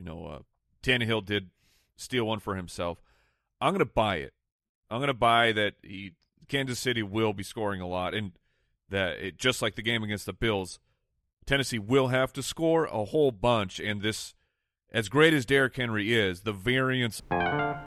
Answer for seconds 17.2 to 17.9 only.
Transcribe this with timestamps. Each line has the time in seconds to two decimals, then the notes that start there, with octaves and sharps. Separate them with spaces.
17.31 F2 G#5
17.40 G5
17.46 F#5
17.52 D3
17.59 F5